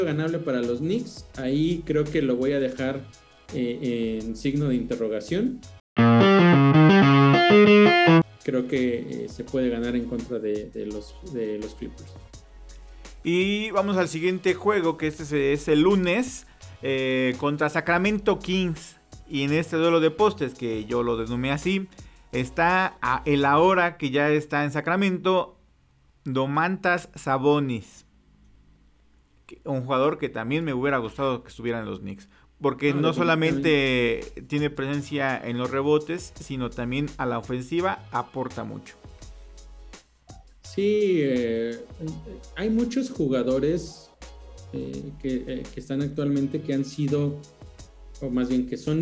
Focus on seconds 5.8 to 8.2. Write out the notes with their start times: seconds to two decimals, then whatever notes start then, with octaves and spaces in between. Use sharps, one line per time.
5.98 A#2
6.20 G3
6.39 F3
6.53 C#3
6.74 D#3
6.89 G3
7.02 C#3
7.34 F4
7.50 G#3
7.67 G#3
7.86 F4
8.07 E3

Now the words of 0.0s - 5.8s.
ganable para los Knicks. Ahí creo que lo voy a dejar eh, en signo de interrogación.